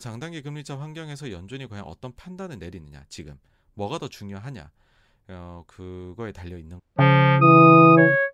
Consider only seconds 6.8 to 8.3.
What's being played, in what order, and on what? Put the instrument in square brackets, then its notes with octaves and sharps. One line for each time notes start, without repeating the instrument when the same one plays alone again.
[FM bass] C#3 [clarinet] F3
[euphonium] E3 [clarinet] D#6
[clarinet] C#5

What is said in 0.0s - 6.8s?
장단기 금리차 환경에서 연준이 과연 어떤 판단을 내리느냐 지금 뭐가 더 중요하냐 어, 그거에 달려 있는